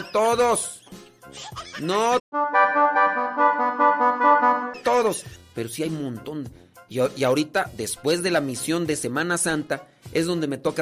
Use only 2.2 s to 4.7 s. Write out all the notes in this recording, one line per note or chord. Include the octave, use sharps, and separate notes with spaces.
D4
B4 D5 G5
D4
B4 D5 G5
B3
D4 B4
B3
D4 B4
B3
D4 B4
B3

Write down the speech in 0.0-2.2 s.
todos. No